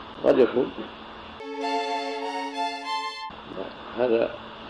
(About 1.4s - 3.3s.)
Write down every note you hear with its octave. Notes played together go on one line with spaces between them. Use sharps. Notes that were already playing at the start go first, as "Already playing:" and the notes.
Already playing: C#4 A4
F5 A5
F#5 A#5
F5 A5
A5 C6